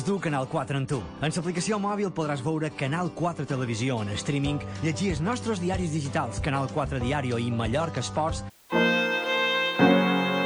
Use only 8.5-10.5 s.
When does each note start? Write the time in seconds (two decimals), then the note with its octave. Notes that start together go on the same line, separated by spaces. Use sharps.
8.72 F3 A#3 D#4 C5
9.25 C5
9.79 C#3 F#3 A#3 C#4 F#4 C5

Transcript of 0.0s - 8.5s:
dur Canal 4 en tu. En l'aplicació mòbil podràs veure Canal 4 Televisió en streaming, llegir els nostres diaris digitals Canal 4 Diario i Mallorca Esports,